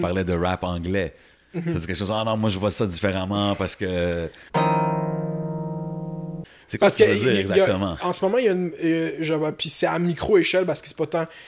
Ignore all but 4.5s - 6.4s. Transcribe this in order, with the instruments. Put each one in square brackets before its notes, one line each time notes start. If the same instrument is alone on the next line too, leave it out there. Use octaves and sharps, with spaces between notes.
[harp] D#3 F3 C#4 E4 D#5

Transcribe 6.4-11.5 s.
C'est quoi Parce que que tu veux dire a- exactement? en ce moment, il y a une. euh, genre, puis c'est à micro-échelle parce que c'est pas tant.